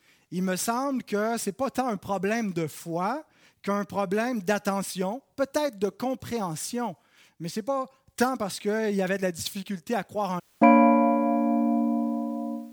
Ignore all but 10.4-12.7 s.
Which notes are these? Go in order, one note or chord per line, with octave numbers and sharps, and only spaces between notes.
A#3 D4 C#5 F5 B5 D7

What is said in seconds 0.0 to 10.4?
Il me semble que ce n'est pas tant un problème de foi qu'un problème d'attention, peut-être de compréhension mais ce n'est pas tant parce qu'il y avait de la difficulté à croire en